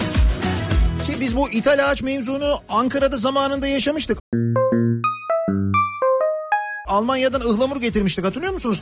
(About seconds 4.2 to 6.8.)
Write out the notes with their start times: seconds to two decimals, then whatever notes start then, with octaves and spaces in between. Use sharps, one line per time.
4.33 A#2
4.56 C5
4.72 A#2
5.04 D#6
5.30 E5
5.48 G2
5.74 D6
6.02 C5
6.21 D#5
6.52 G#5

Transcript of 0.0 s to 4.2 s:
Biz bu ithal ağaç mevzunu Ankara'da zamanında yaşamıştık.